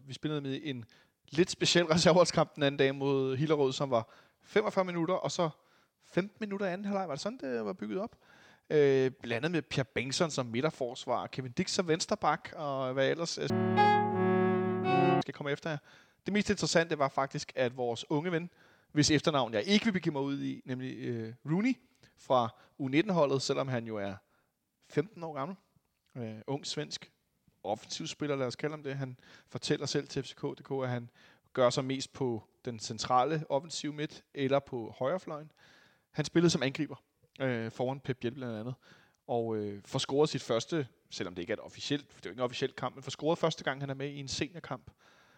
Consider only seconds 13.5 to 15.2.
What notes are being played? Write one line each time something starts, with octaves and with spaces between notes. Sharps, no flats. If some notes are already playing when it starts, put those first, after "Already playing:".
Already playing: A2 F#3
G#4
A2 F#3
C#3 F3 F#4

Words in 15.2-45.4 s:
skal komme efter her. Det mest interessante var faktisk, at vores unge ven, hvis efternavn jeg ikke vil begive mig ud i, nemlig øh, Rooney fra U19-holdet, selvom han jo er 15 år gammel, øh, ung svensk offensivspiller, lad os kalde ham det. Han fortæller selv til FCK.dk, at han gør sig mest på den centrale offensiv midt, eller på højrefløjen. Han spillede som angriber øh, foran Pep Biel blandt andet, og øh, får scoret sit første, selvom det ikke er et officielt, det er jo ikke en officiel kamp, men får scoret første gang, han er med i en seniorkamp.